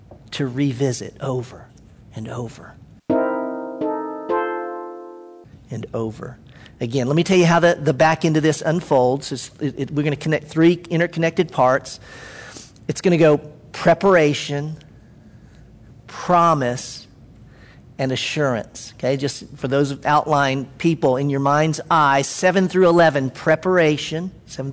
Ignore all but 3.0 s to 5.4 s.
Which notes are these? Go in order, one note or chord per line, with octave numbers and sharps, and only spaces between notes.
C4 D#4 E4 A#4
D#4 A4
F4 A4 C5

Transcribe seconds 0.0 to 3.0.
to revisit over and over